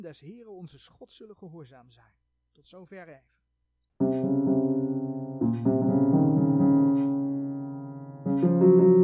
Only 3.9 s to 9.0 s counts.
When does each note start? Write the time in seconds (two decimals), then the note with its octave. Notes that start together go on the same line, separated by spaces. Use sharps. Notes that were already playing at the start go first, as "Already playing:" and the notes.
4.00 C3
4.23 C#3
4.46 C3
5.41 A#2
5.65 C3
5.81 C3
5.88 C#3
6.12 D#3
6.36 C#3
6.59 C#3
8.26 C#3
8.43 F3
8.61 F#3
8.79 F#3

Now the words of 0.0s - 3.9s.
des Heere onze God zullen gehoorzaam zijn. Tot zover even.